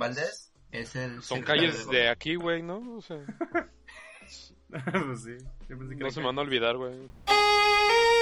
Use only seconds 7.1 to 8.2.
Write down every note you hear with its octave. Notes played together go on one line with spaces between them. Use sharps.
G#4
A#4